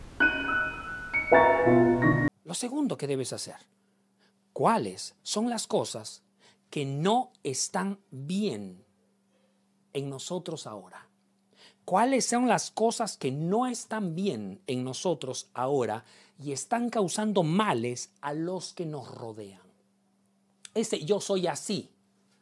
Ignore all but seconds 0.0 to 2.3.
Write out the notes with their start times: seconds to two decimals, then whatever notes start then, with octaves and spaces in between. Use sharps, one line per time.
0.20 F#6 D#7
0.48 E6
1.14 C#7
1.32 B4 E5 G#5 A#5 C#6 A6
1.65 B2 F4
2.02 D3 D4 C#6 A#6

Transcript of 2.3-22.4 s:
Lo segundo que debes hacer. ¿Cuáles son las cosas que no están bien en nosotros ahora? cuáles son las cosas que no están bien en nosotros ahora y están causando males a los que nos rodean. Ese yo soy así.